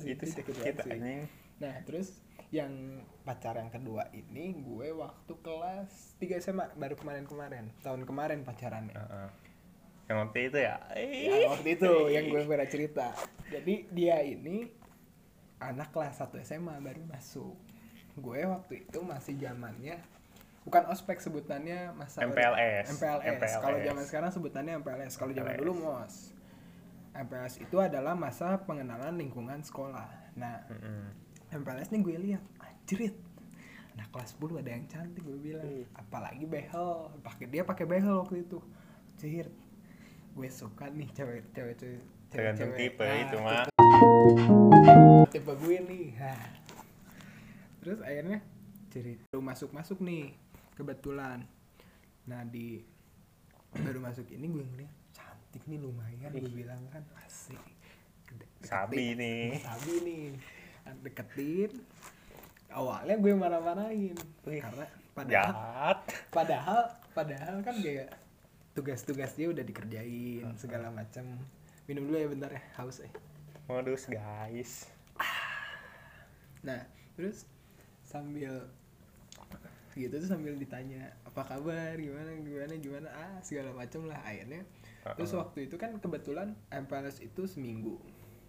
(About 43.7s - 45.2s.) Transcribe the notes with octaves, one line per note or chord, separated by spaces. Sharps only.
A#2 A#5
A#5
A#3
A#2
G#3
D#2 G#5
F5
D#3 A#3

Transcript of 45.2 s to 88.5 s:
tipe, tipe gue nih. Hah. terus akhirnya cerita baru masuk masuk nih kebetulan. Nah di baru masuk ini gue ngeliat cantik nih lumayan gue bilang kan. Asik. Sabi nih. sabi nih. Deketin awalnya gue marah-marahin. Karena padahal padahal padahal kan kayak tugas-tugas dia udah dikerjain segala macam minum dulu ya bentar ya haus eh modus guys. Nah terus sambil gitu tuh sambil ditanya apa kabar? Gimana gimana gimana? Ah segala macam lah akhirnya. Terus waktu itu kan kebetulan MPLS itu seminggu.